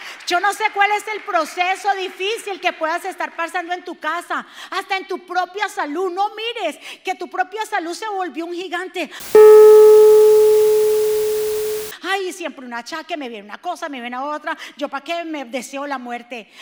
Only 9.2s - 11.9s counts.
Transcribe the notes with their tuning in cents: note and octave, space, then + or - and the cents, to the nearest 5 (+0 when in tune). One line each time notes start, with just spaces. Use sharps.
A4 -45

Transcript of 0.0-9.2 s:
Yo no sé cuál es el proceso difícil que puedas estar pasando en tu casa, hasta en tu propia salud. No mires que tu propia salud se volvió un gigante.